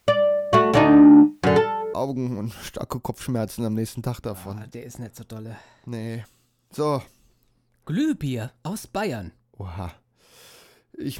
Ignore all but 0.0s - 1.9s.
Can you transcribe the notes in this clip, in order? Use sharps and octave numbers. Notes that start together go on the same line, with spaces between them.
D5
A3 F#4
D2 D4 D#4
F#2 D3
A4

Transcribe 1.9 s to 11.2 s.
Augen und starke Kopfschmerzen am nächsten Tag davon. ah, der ist nicht so dolle. Nee. So, Glühbier aus Bayern. oha. Ich